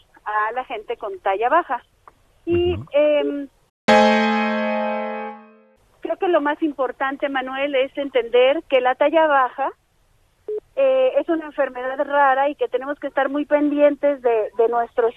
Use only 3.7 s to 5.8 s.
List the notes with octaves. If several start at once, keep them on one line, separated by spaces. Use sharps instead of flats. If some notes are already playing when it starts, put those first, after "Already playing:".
A3 C5 D#5 G#5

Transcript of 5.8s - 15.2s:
creo que lo más importante, Manuel, es entender que la talla baja eh, es una enfermedad rara y que tenemos que estar muy pendientes de, de nuestros